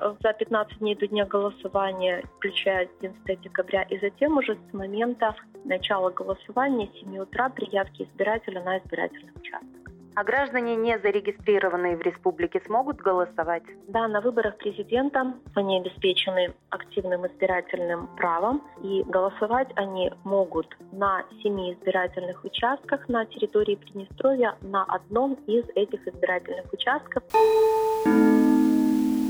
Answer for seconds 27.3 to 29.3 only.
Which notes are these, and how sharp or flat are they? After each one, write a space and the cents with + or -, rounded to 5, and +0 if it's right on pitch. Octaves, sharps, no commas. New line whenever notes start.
A4 +0 A5 +0
A3 +0 C4 -25 D#4 +0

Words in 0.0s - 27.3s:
за 15 дней до дня голосования, включая 11 декабря, и затем уже с момента начала голосования 7 утра при явке избирателя на избирательный участок. А граждане, не зарегистрированные в республике, смогут голосовать? Да, на выборах президента они обеспечены активным избирательным правом, и голосовать они могут на семи избирательных участках на территории Приднестровья на одном из этих избирательных участков.